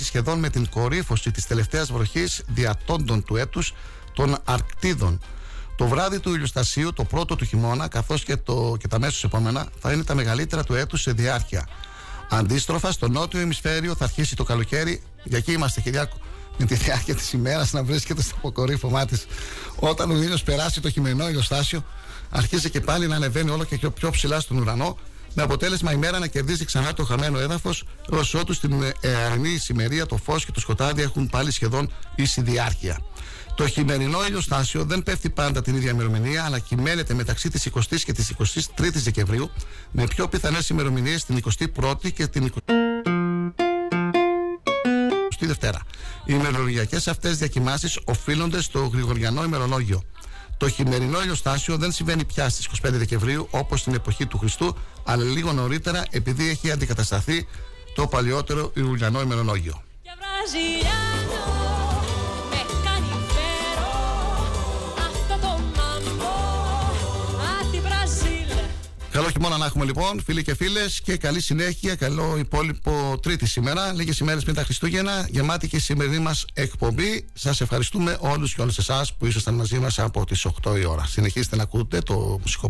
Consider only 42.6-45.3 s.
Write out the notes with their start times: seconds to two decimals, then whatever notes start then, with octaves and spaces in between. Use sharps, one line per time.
42.69 A#3
43.06 F3
43.59 F4
43.92 F3
44.14 F4
44.67 C#5
44.85 B3
45.12 G4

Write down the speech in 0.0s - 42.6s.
σχεδόν με την κορύφωση της τελευταίας βροχής διατόντων του έτους των Αρκτίδων. Το βράδυ του ηλιοστασίου, το πρώτο του χειμώνα, καθώς και, και τα μέσα επόμενα, θα είναι τα μεγαλύτερα του έτους σε διάρκεια. Αντίστροφα, στο νότιο ημισφαίριο θα αρχίσει το καλοκαίρι. Για εκεί είμαστε, Κυριάκο. Με τη διάρκεια της ημέρας να βρίσκεται στο αποκορύφωμά της. Όταν ο ήλιος περάσει το χειμερινό ηλιοστάσιο, αρχίζει και πάλι να ανεβαίνει όλο και πιο ψηλά στον ουρανό, με αποτέλεσμα η μέρα να κερδίζει ξανά το χαμένο έδαφος, έω ότου στην εαρνή ησημερία το φως και το σκοτάδι έχουν πάλι σχεδόν ίση διάρκεια. Το χειμερινό ηλιοστάσιο δεν πέφτει πάντα την ίδια ημερομηνία, αλλά κυμαίνεται μεταξύ της 20η και της 23η Δεκεμβρίου, με πιο πιθανές ημερομηνίες την 21η και την